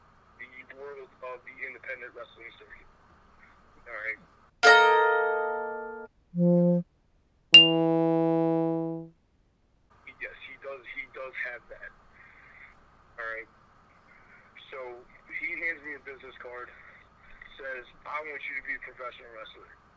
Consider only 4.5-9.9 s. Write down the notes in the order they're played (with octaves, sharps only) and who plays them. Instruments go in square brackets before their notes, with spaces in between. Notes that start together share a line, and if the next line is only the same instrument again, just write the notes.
[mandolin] A#3 A4 D#5 A#5
[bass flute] F3
[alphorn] E3 [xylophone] F7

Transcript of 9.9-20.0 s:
Yes, he does. He does have that. All right. So he hands me a business card, says, I want you to be a professional wrestler.